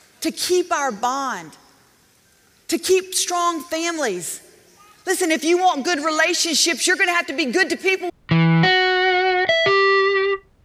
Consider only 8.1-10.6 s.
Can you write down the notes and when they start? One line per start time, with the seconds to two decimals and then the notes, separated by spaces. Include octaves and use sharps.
8.31 E3
8.63 F#4
9.49 E5
9.66 G4